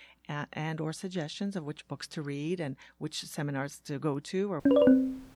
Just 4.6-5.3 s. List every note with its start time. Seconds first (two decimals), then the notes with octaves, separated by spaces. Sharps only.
4.65 C#4
4.71 B4
4.76 D5
4.82 B4
4.87 C4